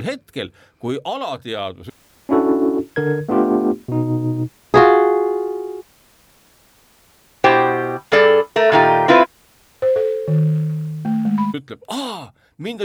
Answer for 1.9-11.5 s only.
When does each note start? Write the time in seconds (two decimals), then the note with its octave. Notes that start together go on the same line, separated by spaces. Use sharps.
2.29 C#4 D4 E4 F#4 A4
2.96 D3 A#4 G#6
3.29 A3 B3 D4 F4 G4
3.88 B2 D#4
4.74 F4 F#4 G#4
7.44 B2 E4 G4 C5 G5
8.12 G2 G3 G#4 A4 D5
8.56 A3 A#4
8.72 A#2 D#3 D#4 F4 G4
9.08 C4 E4 F4 B4
9.82 C5
9.96 A4
10.28 D#3
11.05 A3
11.25 G#3
11.38 B5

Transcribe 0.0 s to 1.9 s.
hetkel, kui alateadvus